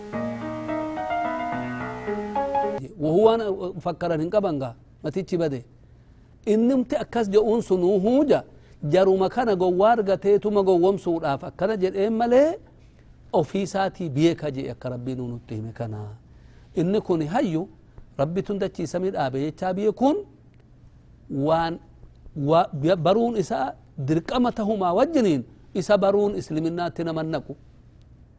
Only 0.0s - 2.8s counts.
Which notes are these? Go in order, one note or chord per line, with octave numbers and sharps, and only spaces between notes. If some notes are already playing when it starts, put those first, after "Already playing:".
Already playing: G#3
A#2 D#5
D#4
D#4 E5
D#4 F#5
F5
B3 E5
F5
B2
B1
G#3
C#4 G#5
G#5
G#3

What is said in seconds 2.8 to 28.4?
je wahuwaan fakkaran hin qaban gaa matichi bade innimti akkas je'uun sunuu huuja jaruma kana gowwaa argateetuma gowwomsuudhaaf akkana jedheen malee ofiisaatii beeka jee akka rabbiin nutti hime kana inni kun hayyu rabbitun dachiisamii dhaabe jechaa beekuun waan baruun isaa dirqama tahumaa wajjiniin isa baruun islaminaatti naman naqu